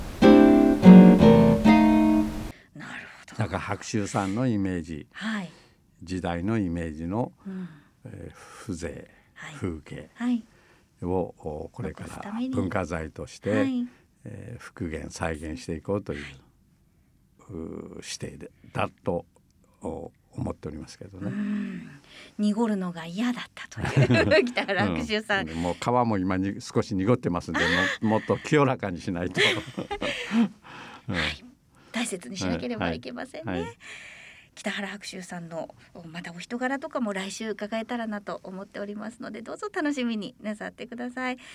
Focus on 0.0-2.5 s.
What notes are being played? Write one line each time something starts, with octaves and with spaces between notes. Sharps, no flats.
A3 C4 D4 E4 G4 C5
F3 F#3 G#3 A#3 D4 D#4
E2 C3 A3 A#4
A3 D#4 D#5 F5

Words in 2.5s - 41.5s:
なるほど。だから白秋さんのイメージ、はい、時代のイメージの、うん、えー、風情風景をこれから文化財として、はい、えー、復元再現していこうという指定でだと思思っておりますけどね。濁るのが嫌だったという。北原白秋さん、うん、もう皮も今に少し濁ってますんでももっと清らかにしないと、はい、大切にしなければいけませんね。北原白秋さんのまたお人柄とかも来週伺えたらなと思っておりますのでどうぞ楽しみになさってください。